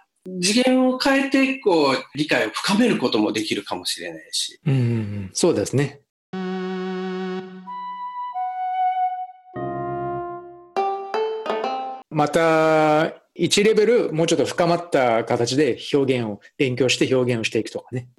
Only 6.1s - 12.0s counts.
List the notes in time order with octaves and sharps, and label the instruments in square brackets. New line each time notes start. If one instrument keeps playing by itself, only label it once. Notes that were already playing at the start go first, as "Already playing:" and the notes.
[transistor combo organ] F#3
[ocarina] B5
F#5
[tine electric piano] C2 C#3 D#5 [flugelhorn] F4
[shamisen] G4
A4
A3 D#4
C4